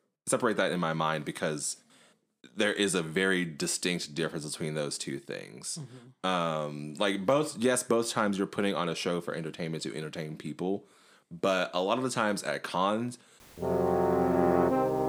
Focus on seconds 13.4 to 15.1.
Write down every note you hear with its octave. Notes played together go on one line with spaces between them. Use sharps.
F2 C3 F#3
C2 C3 D#3 C4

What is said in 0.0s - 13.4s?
separate that in my mind because there is a very distinct difference between those two things. Um, like both, yes, both times you're putting on a show for entertainment to entertain people, but a lot of the times at cons,